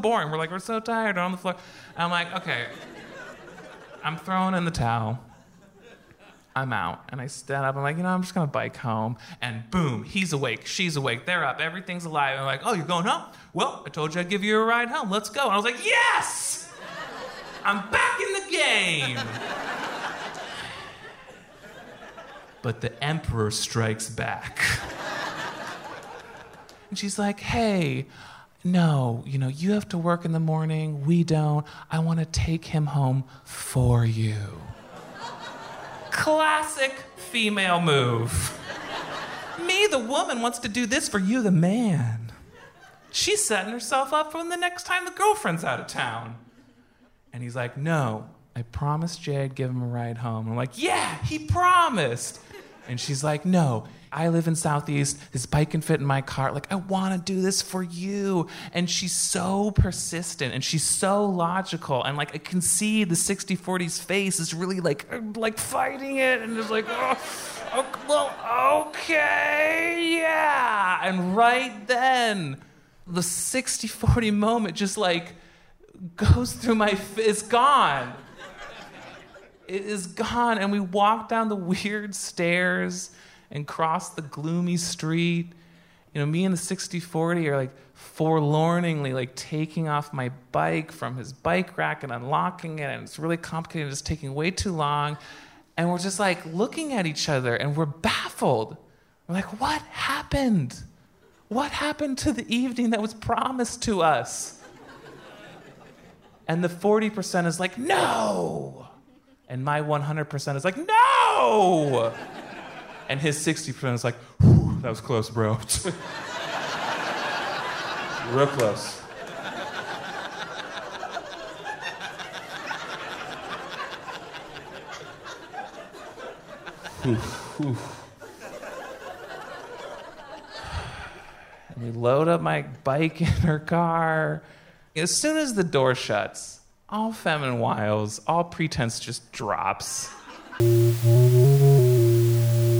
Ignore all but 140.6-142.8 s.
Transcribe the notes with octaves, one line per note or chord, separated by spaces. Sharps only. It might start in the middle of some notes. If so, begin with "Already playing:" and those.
Already playing: A#2
A#2
B2
B2
C#3
C#3
B2
A#2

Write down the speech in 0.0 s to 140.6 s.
boring. We're like, we're so tired on the floor. And I'm like, okay. I'm throwing in the towel. I'm out. And I stand up. I'm like, you know, I'm just going to bike home. And boom, he's awake. She's awake. They're up. Everything's alive. And I'm like, oh, you're going home? Well, I told you I'd give you a ride home. Let's go. And I was like, yes! I'm back in the game. but the Emperor strikes back. and she's like, hey, no, you know, you have to work in the morning. We don't. I want to take him home for you classic female move. Me, the woman, wants to do this for you, the man. She's setting herself up for the next time the girlfriend's out of town. And he's like, No, I promised Jay I'd give him a ride home. I'm like, Yeah, he promised. And she's like, No, I live in Southeast. This bike can fit in my car. Like, I want to do this for you. And she's so persistent and she's so logical. And like, I can see the 60 40's face is really like, uh, like fighting it. And it's like, oh, oh, well, okay, yeah. And right then, the 60 40 moment just like goes through my, it's gone. It is gone. And we walk down the weird stairs and cross the gloomy street. You know, me and the 6040 are like forlorningly like taking off my bike from his bike rack and unlocking it, and it's really complicated, it's taking way too long. And we're just like looking at each other and we're baffled. We're like, what happened? What happened to the evening that was promised to us? And the 40% is like, no! And my 100% is like, no! And his 60% is like, that was close, bro. Real close. And we load up my bike in her car. As soon as the door shuts, all feminine wiles, all pretense just drops.